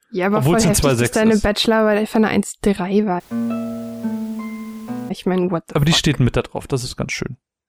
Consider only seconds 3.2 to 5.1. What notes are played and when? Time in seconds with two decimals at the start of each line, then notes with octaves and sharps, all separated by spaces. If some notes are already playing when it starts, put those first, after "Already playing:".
3.31 A#2
3.50 E5
4.03 A3
4.39 C6
4.88 B2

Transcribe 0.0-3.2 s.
Ja, aber Obwohl voll es heftig, dass deine Bachelor von einer 1,3 war.